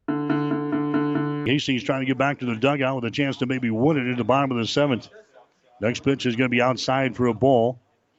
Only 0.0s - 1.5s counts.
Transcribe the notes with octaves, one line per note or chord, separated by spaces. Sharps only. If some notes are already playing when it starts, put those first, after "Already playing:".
D3
D3
D3
D3
D3
D3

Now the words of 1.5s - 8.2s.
Hastings trying to get back to the dugout with a chance to maybe win it at the bottom of the seventh. Next pitch is going to be outside for a ball.